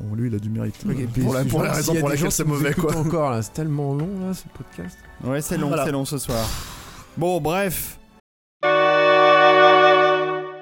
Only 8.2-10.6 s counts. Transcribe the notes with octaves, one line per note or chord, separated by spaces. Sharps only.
D#3 F#4 D5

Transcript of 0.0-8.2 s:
lui il a du mérite Euh, pour la, pour la raison pour laquelle c'est mauvais quoi encore là, c'est tellement long là ce podcast. Ouais, c'est long, Voilà. c'est long ce soir. Bon, bref,